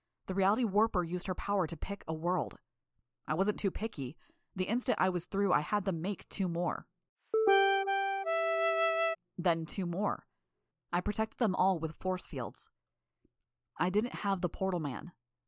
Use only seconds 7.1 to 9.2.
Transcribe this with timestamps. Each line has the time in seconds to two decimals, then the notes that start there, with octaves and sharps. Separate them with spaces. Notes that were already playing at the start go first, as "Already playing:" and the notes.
7.34 A4
7.47 G4 G5
7.86 G5
8.25 E5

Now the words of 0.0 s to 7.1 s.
The reality warper used her power to pick a world. I wasn't too picky. The instant I was through, I had them make two more.